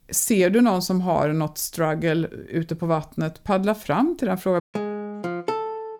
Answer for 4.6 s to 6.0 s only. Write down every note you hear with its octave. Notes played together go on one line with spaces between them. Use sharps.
G#3
F3
A4